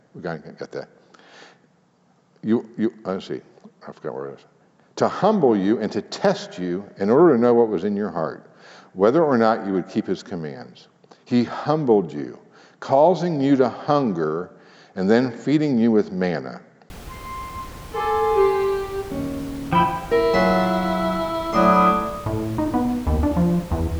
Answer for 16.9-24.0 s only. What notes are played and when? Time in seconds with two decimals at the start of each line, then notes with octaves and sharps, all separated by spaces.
17.10 C6
17.94 A4 G#5 C6 D6
18.33 G4
19.10 D#2 C#4
19.72 F3 E4 G5 B5
20.11 E4 A#4
20.34 F#3 F4 G#4 E5 C6
21.53 F#3 A3 D4 E4 C6 D#6
22.26 A2
22.58 D#4
22.74 B3
23.07 D#2
23.23 D4
23.36 F3
23.71 E2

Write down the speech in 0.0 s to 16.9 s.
we got, got that. You, you, let's see, I forgot where it is. To humble you and to test you in order to know what was in your heart, whether or not you would keep his commands. He humbled you, causing you to hunger and then feeding you with manna,